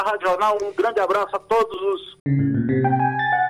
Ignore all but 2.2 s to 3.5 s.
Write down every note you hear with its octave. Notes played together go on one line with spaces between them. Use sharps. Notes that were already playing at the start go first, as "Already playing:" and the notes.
C#3
A2
A#2
C3
G5
G#5
A6
F#5